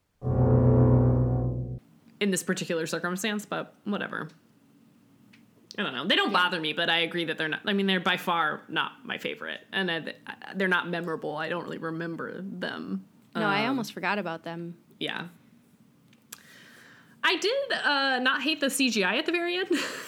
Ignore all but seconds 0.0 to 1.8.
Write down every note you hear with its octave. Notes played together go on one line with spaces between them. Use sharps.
F1 B1